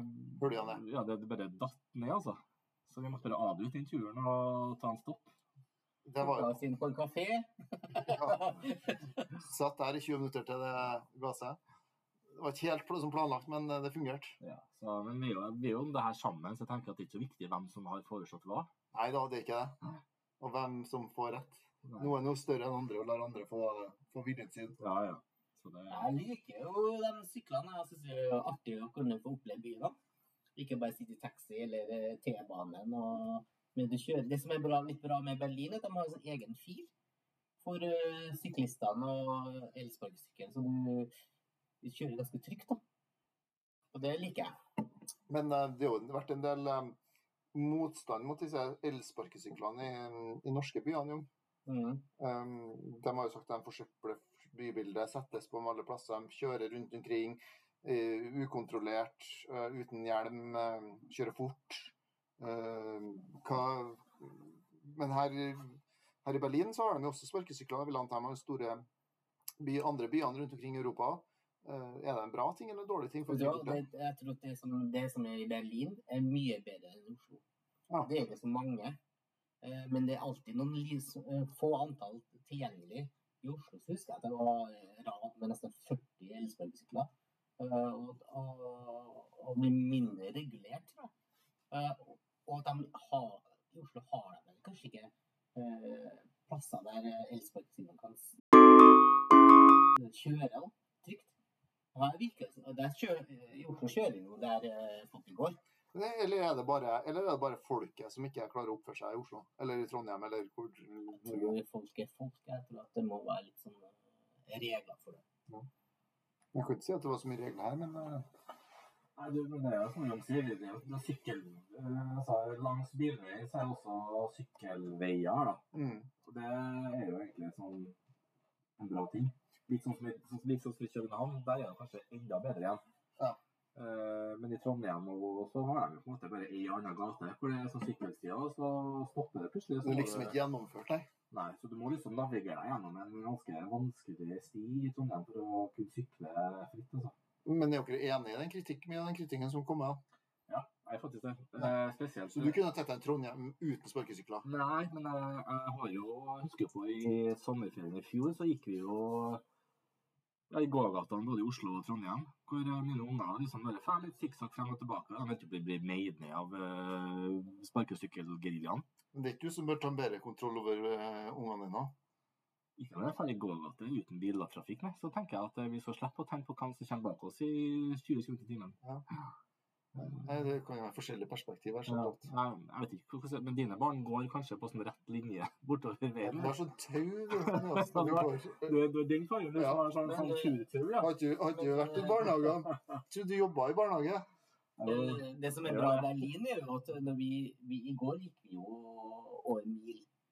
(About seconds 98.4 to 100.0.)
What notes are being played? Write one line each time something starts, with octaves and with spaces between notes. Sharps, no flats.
C4 D#4 F#4 A4 C6 D6
C#6 D#6
C#4 E4 G#4 C6 D6
C#6 D#6
C#6 D#6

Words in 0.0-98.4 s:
bare det? Ja, det bare datt ned, altså. Så vi måtte bare avbryte den turen og ta en stopp. Det var jo oss inn på en kafé. Satt der i 20 minutter til det ga seg. Det var ikke helt som planlagt, men eh, det fungerte. Ja, så, men vi er, jo, vi er jo om det her sammen, så jeg tenker at det er ikke så viktig hvem som har foreslått hva. Nei da, det er ikke det. Og hvem som får rett. Noen er jo større enn andre og lar andre få, få viljen sin. Ja, ja. Så det, Jeg liker jo de syklene. Jeg syns det er artig å kunne få oppleve byen. Ikke bare sitte i taxi eller eh, T-banen. og men du kjører. Det som er bra, litt bra med Berlin, er at de har en sånn egen fil for eh, syklistene og elsparkesykkelen. Så du, du kjører ganske trygt, da. Og det liker jeg. Men eh, det har jo vært en del eh, motstand mot disse elsparkesyklene i, i norske jo. Mm. Um, de har jo sagt at de forsøpler bybildet, settes på alle plasser, de kjører rundt omkring uh, ukontrollert, uh, uten hjelm, uh, kjører fort. Eh, hva, men her, her i Berlin så har de jo også sparkesykler. Jeg vil anta de har store by, andre byene rundt omkring i Europa. Eh, er det en bra ting eller en dårlig ting? Ja, det, jeg tror det som, det som er i Berlin, er mye bedre enn Oslo. Ja. Det er ikke så mange. Eh, Men det er alltid noen eh, få antall tilgjengelig. I Oslo så husker jeg at det var rad med nesten 40 elsparkesykler. Og, og, og blir mindre regulert, tror jeg. Og de har, i Oslo har de vel kanskje ikke plasser der elsparkesyklene kan